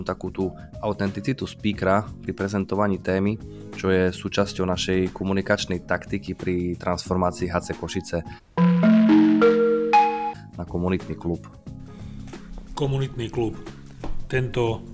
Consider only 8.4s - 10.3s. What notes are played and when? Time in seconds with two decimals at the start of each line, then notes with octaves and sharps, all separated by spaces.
8.58 F3
8.83 A3
9.09 D#4
9.42 A#4
9.93 G#5